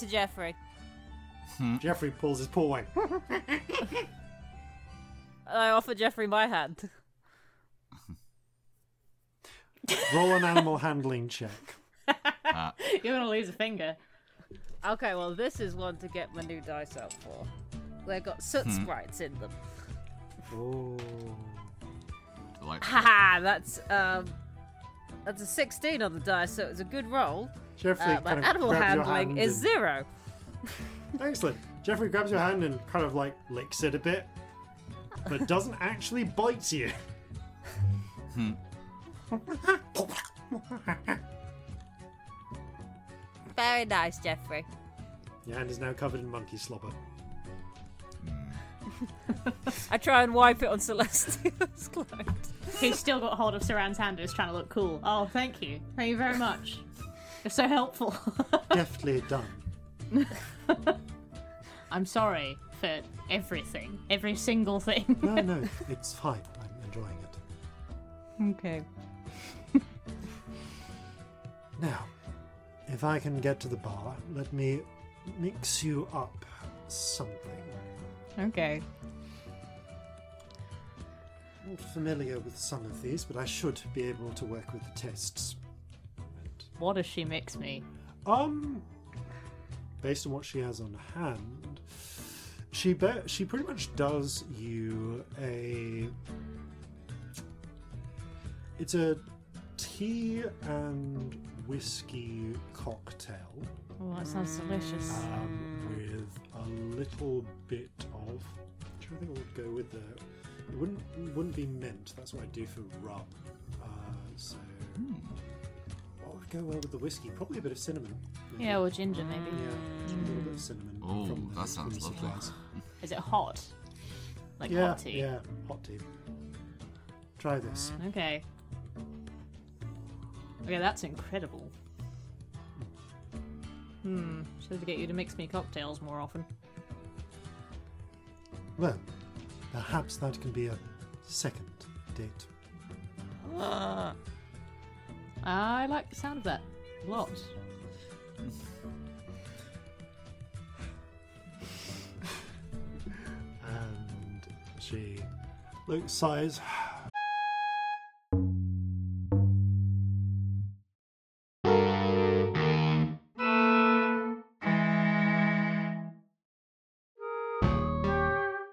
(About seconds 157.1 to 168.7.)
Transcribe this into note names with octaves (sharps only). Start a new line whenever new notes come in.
G#5
F#2
G2
G2 F#4 A4 A#4
D#2
A3 A#3 A4 B4 E6
E3 G#3
G#4 A#4
D#1 B1 A#2 F3 C#5
G3 G4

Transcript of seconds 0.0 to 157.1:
to Jeffrey. Hmm. Jeffrey pulls his paw away. I offer Jeffrey my hand. Roll an animal handling check. You're gonna lose a finger. Okay, well, this is one to get my new dice out for. They've got soot sprites in them. Oh. Like, Haha, that's um, that's a 16 on the dice, so it's a good roll. Jeffrey Uh, my kind animal grabs handling hand is and- zero. Excellent. Jeffrey grabs your hand and kind of like licks it a bit, but doesn't actually bite you. Very nice, Jeffrey. Your hand is now covered in monkey slobber. Hmm. I try and wipe it on Celestia's clothes. He's still got hold of Saran's hand and is trying to look cool. Oh, thank you. Thank you very much. You're so helpful. Deftly done. I'm sorry for everything. Every single thing. No, no, it's fine. I'm enjoying it. Okay. Now, if I can get to the bar, let me mix you up something. Okay. Not familiar with some of these, but I should be able to work with the tests. what does she mix me? Um, based on what she has on hand, she be- she pretty much does you a. It's a tea and whiskey cocktail Oh, that sounds delicious. um, with a little bit of. I'm trying to think what would go with the. It wouldn't it wouldn't be mint. That's what I do for rum. Uh, so. What would go well with the whiskey? Probably a bit of cinnamon. maybe. Yeah, or ginger maybe. Yeah, just a little bit of cinnamon. Oh, from the, that sounds from lovely. Is it hot? Like Yeah, hot tea? yeah, hot tea. Try this. Okay. Okay, that's incredible. Hmm. Should I get you to mix me cocktails more often. Well, perhaps that can be a second date. I like the sound of that a lot. And she looks, sighs.